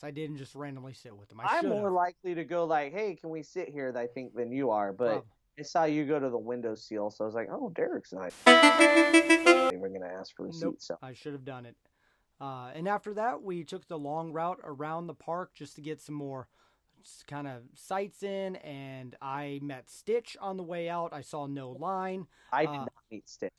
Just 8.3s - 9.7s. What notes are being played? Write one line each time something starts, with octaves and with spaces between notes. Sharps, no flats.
B3 E4
D4
D4 E4
E4
E4
E4
C4 F4